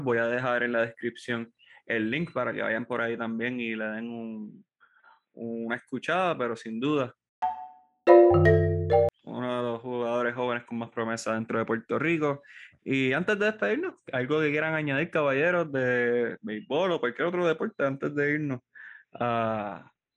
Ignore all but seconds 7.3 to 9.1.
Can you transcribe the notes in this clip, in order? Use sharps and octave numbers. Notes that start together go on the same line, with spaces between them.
F#5 A5
F4 B4 C5 D5 F5 B5
F#2 D#3
A4 E5 A#6
A#4 D5 G5